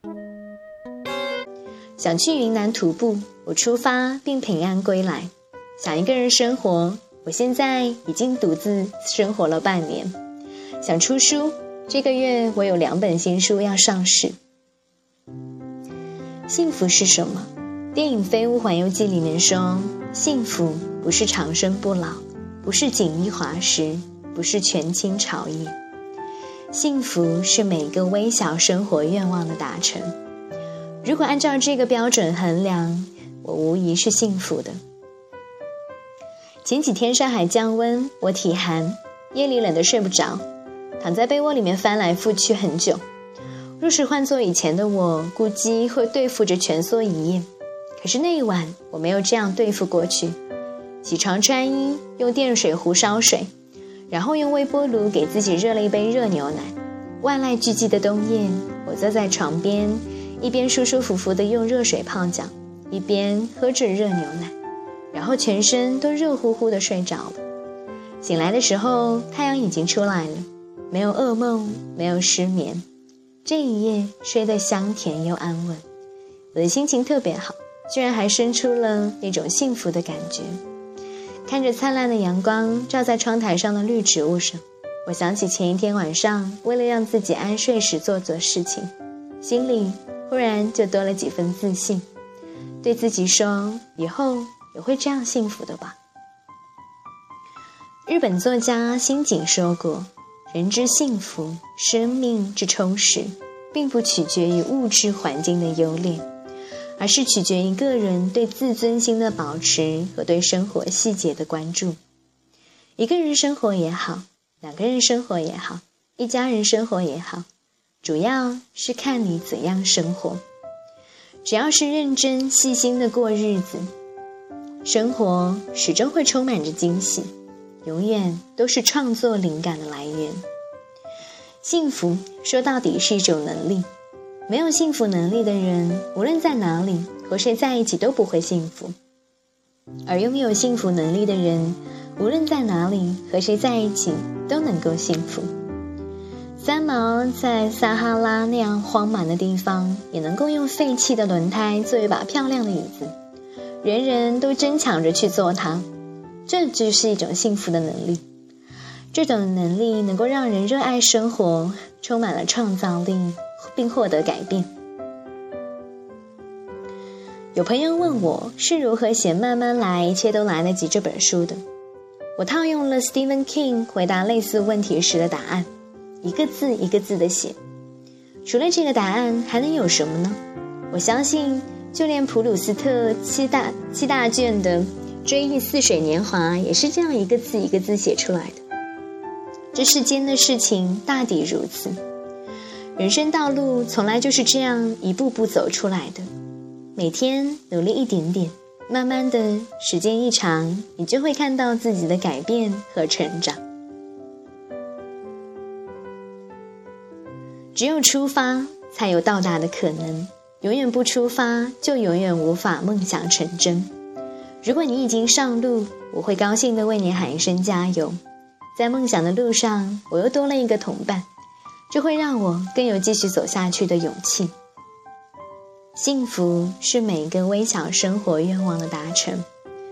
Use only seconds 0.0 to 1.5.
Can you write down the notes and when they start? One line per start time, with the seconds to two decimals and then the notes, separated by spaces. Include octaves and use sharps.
0.04 G#3 E4
0.15 D#5
0.85 B3
1.06 C4 C#4 G4 C5 C#5
1.30 B4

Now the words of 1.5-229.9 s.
想去云南徒步，我出发并平安归来。想一个人生活，我现在已经独自生活了半年。想出书，这个月我有两本新书要上市。幸福是什么？电影《飞屋环游记》里面说，幸福。不是长生不老，不是锦衣华食，不是权倾朝野。幸福是每个微小生活愿望的达成。如果按照这个标准衡量，我无疑是幸福的。前几天上海降温，我体寒，夜里冷得睡不着，躺在被窝里面翻来覆去很久。若是换做以前的我，估计会对付着蜷缩一夜。可是那一晚，我没有这样对付过去。起床穿衣，用电水壶烧水，然后用微波炉给自己热了一杯热牛奶。万籁俱寂的冬夜，我坐在床边，一边舒舒服服地用热水泡脚，一边喝着热牛奶，然后全身都热乎乎地睡着了。醒来的时候，太阳已经出来了，没有噩梦，没有失眠，这一夜睡得香甜又安稳。我的心情特别好，居然还生出了那种幸福的感觉。看着灿烂的阳光照在窗台上的绿植物上，我想起前一天晚上为了让自己安睡时做做事情，心里忽然就多了几分自信，对自己说：“以后也会这样幸福的吧。”日本作家新井说过：“人之幸福，生命之充实，并不取决于物质环境的优劣。”而是取决于个人对自尊心的保持和对生活细节的关注。一个人生活也好，两个人生活也好，一家人生活也好，主要是看你怎样生活。只要是认真细心的过日子，生活始终会充满着惊喜，永远都是创作灵感的来源。幸福说到底是一种能力。没有幸福能力的人，无论在哪里和谁在一起都不会幸福；而拥有幸福能力的人，无论在哪里和谁在一起都能够幸福。三毛在撒哈拉那样荒蛮的地方，也能够用废弃的轮胎做一把漂亮的椅子，人人都争抢着去做它，这就是一种幸福的能力。这种能力能够让人热爱生活，充满了创造力。并获得改变。有朋友问我是如何写《慢慢来，一切都来得及》这本书的，我套用了 Stephen King 回答类似问题时的答案，一个字一个字的写。除了这个答案，还能有什么呢？我相信，就连普鲁斯特七大七大卷的《追忆似水年华》也是这样一个字一个字写出来的。这世间的事情大抵如此，人生道路从来就是这样一步步走出来的。每天努力一点点，慢慢的时间一长，你就会看到自己的改变和成长。只有出发，才有到达的可能。永远不出发，就永远无法梦想成真。如果你已经上路，我会高兴的为你喊一声加油。在梦想的路上，我又多了一个同伴，这会让我更有继续走下去的勇气。幸福是每一个微小生活愿望的达成，